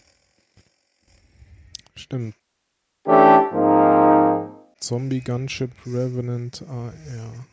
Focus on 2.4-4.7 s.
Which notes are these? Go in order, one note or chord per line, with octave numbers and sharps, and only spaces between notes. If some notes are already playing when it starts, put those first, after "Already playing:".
E3 A3 C#4 D4 G4 A4
G#2 F3 A#3 C4 D#4